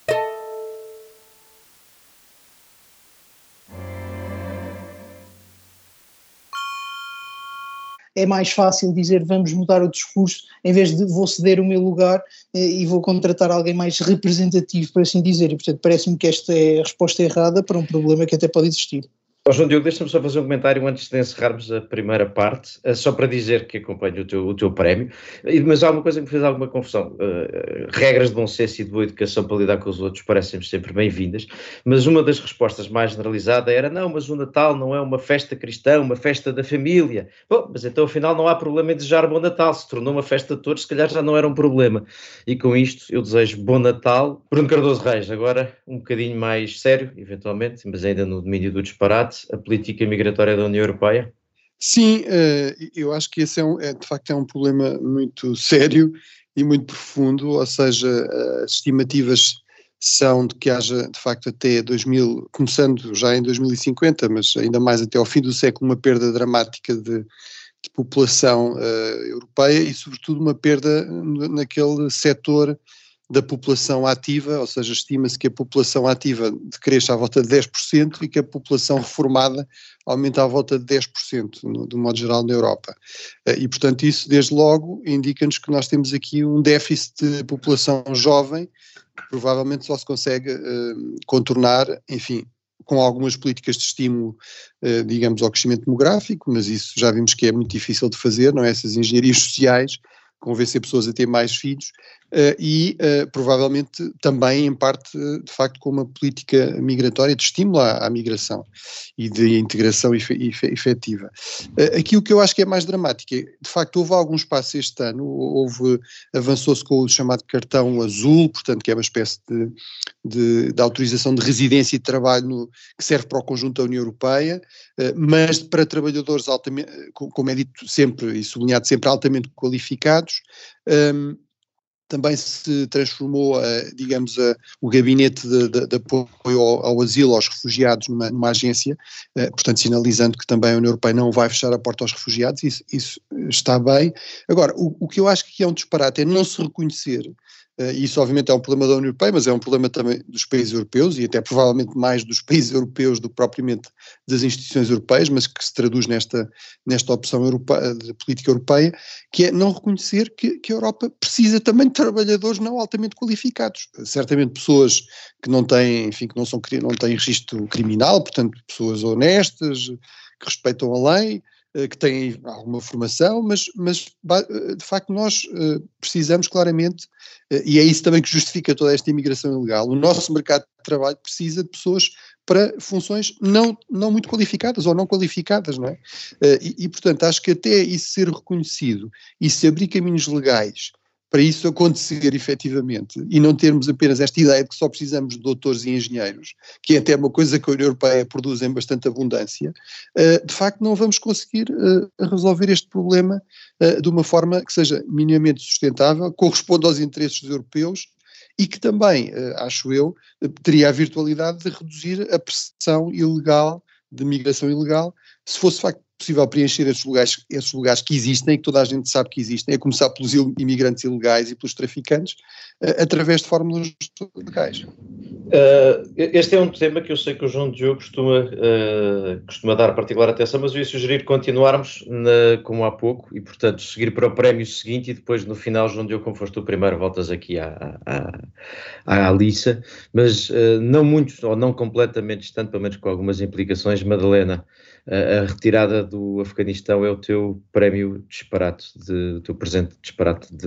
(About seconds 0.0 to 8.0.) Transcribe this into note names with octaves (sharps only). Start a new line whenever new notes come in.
A4 D#5
F#2 G3 A#3 E4 C5 D5
C#6 F6 G7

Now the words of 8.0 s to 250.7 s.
é mais fácil dizer vamos mudar o discurso em vez de vou ceder o meu lugar eh, e vou contratar alguém mais representativo, por assim dizer. E portanto parece-me que esta é a resposta errada para um problema que até pode existir. Oh, João Diogo, deixa-me só fazer um comentário antes de encerrarmos a primeira parte, eh, só para dizer que acompanho o teu, o teu prémio, mas há uma coisa que me fez alguma confusão. Uh, regras de bom senso e de boa educação para lidar com os outros parecem-me sempre bem-vindas, mas uma das respostas mais generalizada era: não, mas o Natal não é uma festa cristã, uma festa da família. Bom, mas então afinal não há problema em desejar bom Natal, se tornou uma festa de todos, se calhar já não era um problema. E com isto eu desejo bom Natal. Bruno Cardoso Reis, agora um bocadinho mais sério, eventualmente, mas ainda no domínio do disparate a política migratória da União Europeia? Sim, eh, eu acho que esse é, um, é, de facto é um problema muito sério e muito profundo, ou seja, as estimativas são de que haja de facto até 2000, começando já em 2050, mas ainda mais até ao fim do século, uma perda dramática de, de população uh, europeia e sobretudo uma perda naquele setor da população ativa, ou seja, estima-se que a população ativa decresça à volta de 10% e que a população reformada aumenta à volta de 10%, no, do modo geral, na Europa. Eh, e, portanto, isso, desde logo, indica-nos que nós temos aqui um déficit de população jovem que provavelmente só se consegue uh, contornar, enfim, com algumas políticas de estímulo, uh, digamos, ao crescimento demográfico, mas isso já vimos que é muito difícil de fazer, não é? Essas engenharias sociais convencer pessoas a ter mais filhos e uh, provavelmente também em parte de facto com uma política migratória de estímulo à, à migração e de integração efetiva. Uh, aqui o que eu acho que é mais dramático é, de facto houve alguns passos este ano, houve, avançou-se com o chamado cartão azul, portanto que é uma espécie de, de, de autorização de residência e de trabalho no, que serve para o conjunto da União Europeia, mas para trabalhadores altamente, como é dito sempre e sublinhado sempre, altamente qualificados, um, também se transformou, digamos, o gabinete de, de, de apoio ao, ao, asilo aos refugiados numa, numa agência, uh, portanto sinalizando que também a União Europeia não vai fechar a porta aos refugiados, isso, isso está bem. Agora, o, o, que eu acho que é um disparate é não se reconhecer Uh, isso, obviamente, é um problema da União Europeia, mas é um problema também dos países europeus e até provavelmente mais dos países europeus do que propriamente das instituições europeias, mas que se traduz nesta, nesta opção europeia, de política europeia, que é não reconhecer que, que a Europa precisa também de trabalhadores não altamente qualificados. Certamente pessoas que não têm, enfim, que não, são, não têm registro criminal, portanto, pessoas honestas, que respeitam a lei, eh, que têm alguma formação, mas, mas eh, de facto nós eh, precisamos claramente, e é isso também que justifica toda esta imigração ilegal, o nosso mercado de trabalho precisa de pessoas para funções não, não muito qualificadas ou não qualificadas, não é? E, e portanto acho que até isso ser reconhecido e se abrir caminhos legais para isso acontecer efetivamente e não termos apenas esta ideia de que só precisamos de doutores e engenheiros, que é até uma coisa que a União Europeia produz em bastante abundância, eh, de facto não vamos conseguir eh, resolver este problema eh, de uma forma que seja minimamente sustentável, corresponda aos interesses dos europeus e que também, acho eu, teria a virtualidade de reduzir a pressão ilegal, de migração ilegal, se fosse de facto possível preencher esses lugares, esses lugares que existem, que toda a gente sabe que existem, a começar pelos imigrantes ilegais e pelos traficantes, uh, através de fórmulas legais. Uh, este é um tema que eu sei que o João Diogo costuma, uh, costuma dar particular atenção, mas eu ia sugerir continuarmos na, como há pouco e, portanto, seguir para o prémio seguinte e depois no final, João Diogo, como foste o primeiro, voltas aqui à, à, à Alissa, mas não muito ou não completamente distante, pelo menos com algumas implicações, Madalena a, retirada do Afeganistão é o teu prémio disparate, de, o teu presente disparate de